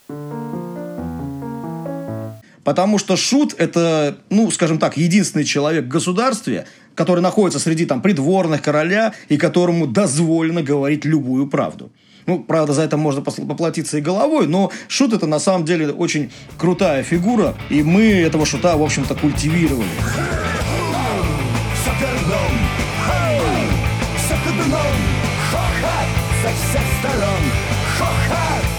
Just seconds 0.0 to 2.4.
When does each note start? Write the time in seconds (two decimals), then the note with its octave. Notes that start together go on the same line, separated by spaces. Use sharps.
0.09 D3
0.31 A#3
0.53 F3
0.76 D4
0.98 E2
1.19 C#3
1.42 A#3
1.64 E3
1.86 C#4
2.08 A2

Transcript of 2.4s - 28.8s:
Потому что шут– это, ну, скажем так, единственный человек в государстве, который находится среди там придворных короля и которому дозволено говорить любую правду. Ну, правда, за это можно поплатиться и головой, но Шут это на самом деле очень крутая фигура, и мы этого Шута, в общем-то, культивировали.